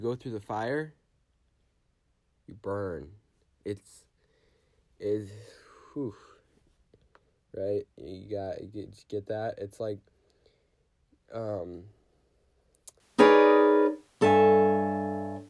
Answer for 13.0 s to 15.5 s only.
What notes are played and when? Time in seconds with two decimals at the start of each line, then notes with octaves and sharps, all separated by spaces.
13.18 D#4 G#4 A#4 B4 C#5 D5
14.21 G2 A4 C#5 E5 G#5